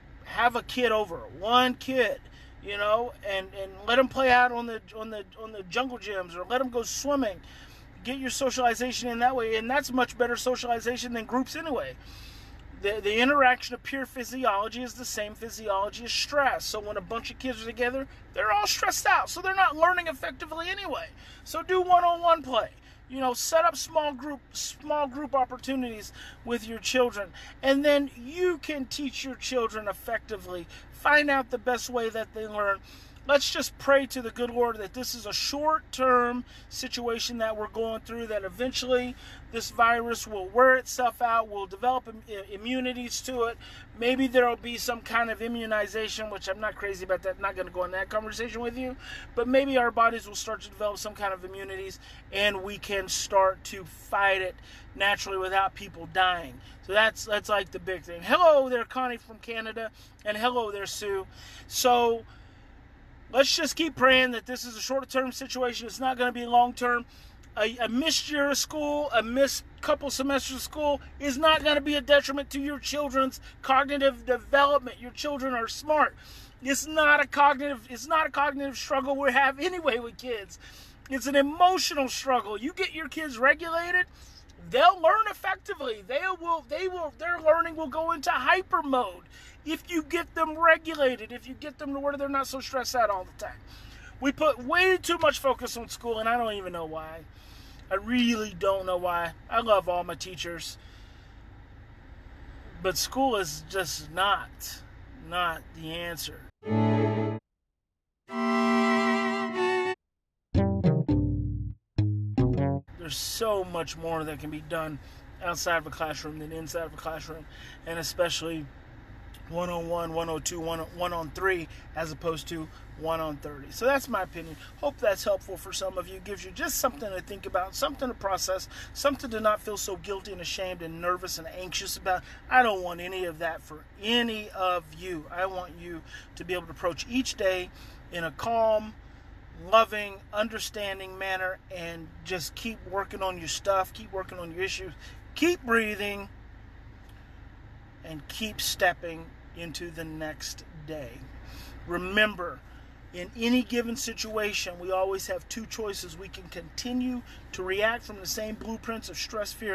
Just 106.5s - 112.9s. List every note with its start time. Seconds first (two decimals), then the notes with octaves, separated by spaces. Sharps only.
106.65 A2 A3 D4 E4 G#4 A4
108.32 A#3 G4 E5 B5 C6
109.51 F#4 A5
110.54 F2 A2 G3
110.84 C3 D#3 E3 F#3
111.08 A#1 G2 C3 D4
111.98 G#2
112.38 F#1 B2 C4
112.53 F#2 C#3